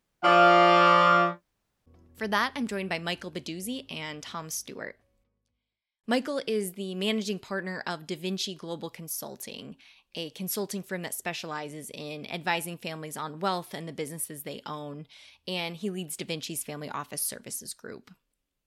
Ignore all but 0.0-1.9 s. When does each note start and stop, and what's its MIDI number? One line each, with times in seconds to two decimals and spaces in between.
0.24 1.26 53
0.24 1.26 74
0.24 1.26 77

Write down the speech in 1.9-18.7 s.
For that, I'm joined by Michael Beduzzi and Tom Stewart. Michael is the managing partner of Da Vinci Global Consulting, a consulting firm that specializes in advising families on wealth and the businesses they own, and he leads Da Vinci's Family Office Services Group.